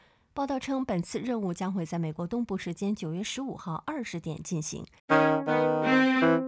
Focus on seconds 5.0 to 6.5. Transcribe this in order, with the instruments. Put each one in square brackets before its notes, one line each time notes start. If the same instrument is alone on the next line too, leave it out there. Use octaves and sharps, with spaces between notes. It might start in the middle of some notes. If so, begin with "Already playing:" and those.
[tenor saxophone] D#3 [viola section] C#4
[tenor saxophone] D#3 [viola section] B3
[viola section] C4
[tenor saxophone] E3